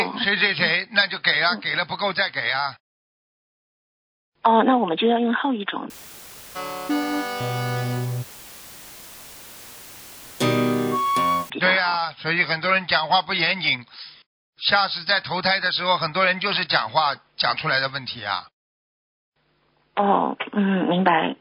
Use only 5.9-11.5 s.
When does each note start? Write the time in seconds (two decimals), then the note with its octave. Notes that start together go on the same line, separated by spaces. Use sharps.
6.55 D3 F#3
6.89 G3 B3 D4
7.40 B2
10.40 B2 D#3 G3
10.92 C#6
11.16 F2